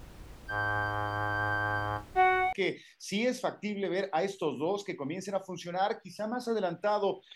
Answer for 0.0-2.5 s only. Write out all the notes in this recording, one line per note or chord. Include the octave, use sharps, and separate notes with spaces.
G#2 G6
F#4 F#5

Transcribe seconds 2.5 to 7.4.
que sí es factible ver a estos dos que comiencen a funcionar, quizá más adelantado